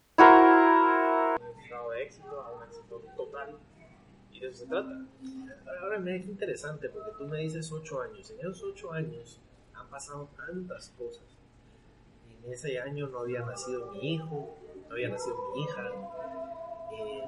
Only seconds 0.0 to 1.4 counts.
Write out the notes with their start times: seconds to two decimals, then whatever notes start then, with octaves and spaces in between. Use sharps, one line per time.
0.18 E4 F#4 A#4 C5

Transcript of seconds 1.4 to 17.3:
de un estado de éxito a un éxito total y de eso se trata. Ahora me es interesante porque tú me dices ocho años. En esos ocho años han pasado tantas cosas. En ese año no había nacido mi hijo, no había nacido mi hija. Eh,